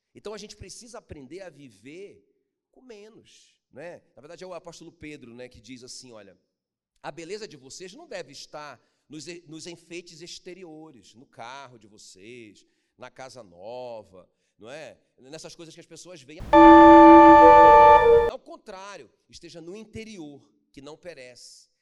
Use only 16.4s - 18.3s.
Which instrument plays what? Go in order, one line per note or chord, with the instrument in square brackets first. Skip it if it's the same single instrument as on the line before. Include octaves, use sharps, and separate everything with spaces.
[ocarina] E4 [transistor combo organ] D5 A5
[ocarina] B4
A#4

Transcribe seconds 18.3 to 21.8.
Ao contrário, esteja no interior, que não perece.